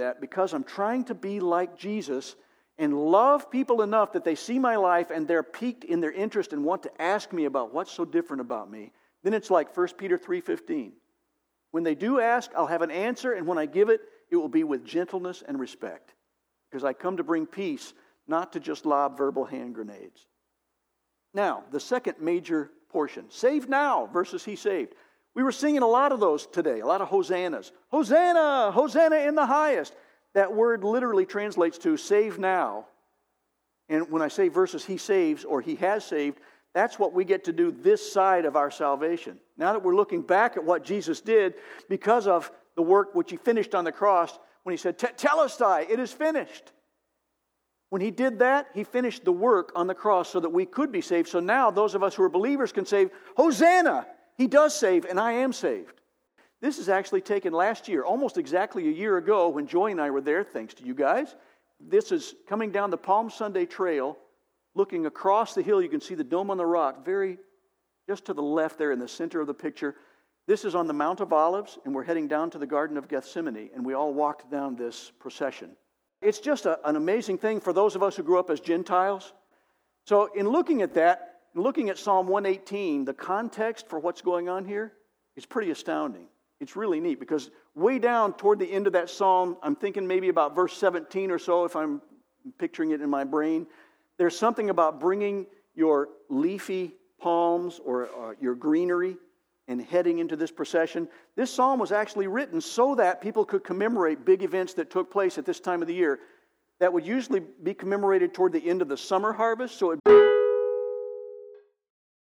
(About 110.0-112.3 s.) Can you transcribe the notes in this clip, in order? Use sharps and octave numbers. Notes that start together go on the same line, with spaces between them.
G#4 B4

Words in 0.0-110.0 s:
that because I'm trying to be like Jesus and love people enough that they see my life and they're piqued in their interest and want to ask me about what's so different about me. Then it's like 1 Peter 3:15. When they do ask, I'll have an answer, and when I give it, it will be with gentleness and respect. Because I come to bring peace, not to just lob verbal hand grenades. Now, the second major portion save now versus he saved. We were singing a lot of those today, a lot of hosannas. Hosanna, Hosanna in the highest. That word literally translates to save now. And when I say versus he saves or he has saved, that's what we get to do this side of our salvation. Now that we're looking back at what Jesus did because of the work which he finished on the cross, when he said, Telestai, it is finished. When he did that, he finished the work on the cross so that we could be saved. So now those of us who are believers can say, Hosanna! He does save, and I am saved. This is actually taken last year, almost exactly a year ago when Joy and I were there, thanks to you guys. This is coming down the Palm Sunday Trail Looking across the hill, you can see the Dome on the Rock, very just to the left there in the center of the picture. This is on the Mount of Olives, and we're heading down to the Garden of Gethsemane, and we all walked down this procession. It's just a, an amazing thing for those of us who grew up as Gentiles. So, in looking at that, looking at Psalm 118, the context for what's going on here is pretty astounding. It's really neat because way down toward the end of that psalm, I'm thinking maybe about verse 17 or so, if I'm picturing it in my brain. There's something about bringing your leafy palms or uh, your greenery and heading into this procession. This psalm was actually written so that people could commemorate big events that took place at this time of the year. That would usually be commemorated toward the end of the summer harvest, so it would